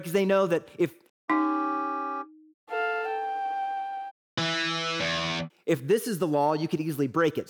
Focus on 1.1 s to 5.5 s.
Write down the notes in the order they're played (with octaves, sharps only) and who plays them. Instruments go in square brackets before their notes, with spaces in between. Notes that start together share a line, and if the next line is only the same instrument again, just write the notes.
[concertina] C#4 G4 [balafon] D#4
[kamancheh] A4 F5
G5
[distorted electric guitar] E3
E2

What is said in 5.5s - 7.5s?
if this is the law, you could easily break it.